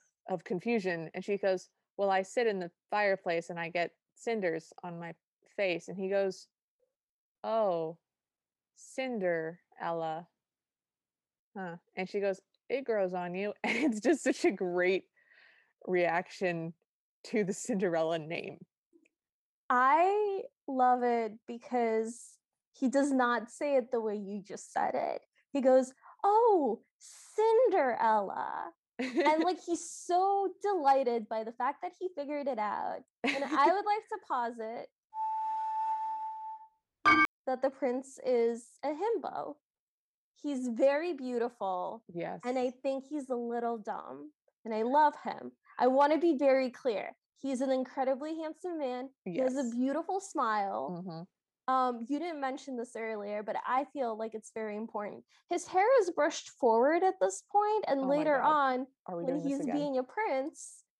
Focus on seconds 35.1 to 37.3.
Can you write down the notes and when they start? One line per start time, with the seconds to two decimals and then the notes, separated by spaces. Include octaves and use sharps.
35.14 A5
37.06 D#4 D6 G6 C#7